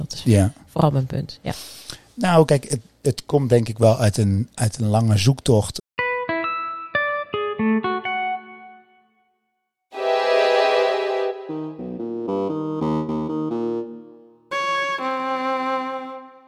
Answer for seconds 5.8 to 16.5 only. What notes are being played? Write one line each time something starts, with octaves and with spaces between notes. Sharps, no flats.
B4
E4
E6
D5
G#4
A3
F#4
F#5
G4 G#4 B4 C5 D#5 E5
D#3
B1
A#2
G2
D#3
D#2
D#2
D#3
A#2
C#5
C4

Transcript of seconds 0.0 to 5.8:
Dat is Ja. vooral mijn punt. Ja. Nou, kijk, het, het komt denk ik wel uit een, uit een lange zoektocht.